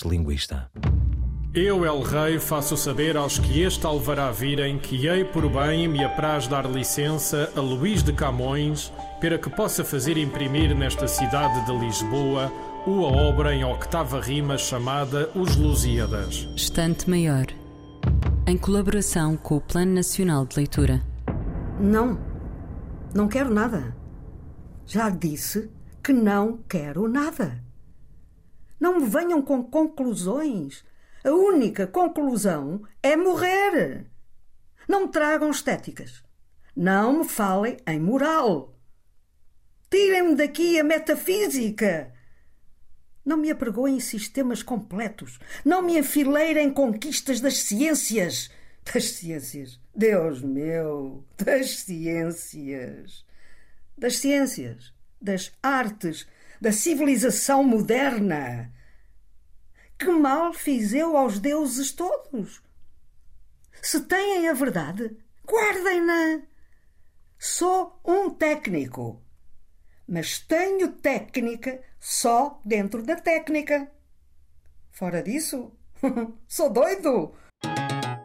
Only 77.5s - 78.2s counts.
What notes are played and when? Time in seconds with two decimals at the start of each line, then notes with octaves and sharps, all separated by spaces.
77.63 D#2 D#3 G#4
77.76 C#3
77.89 C#3
78.03 B2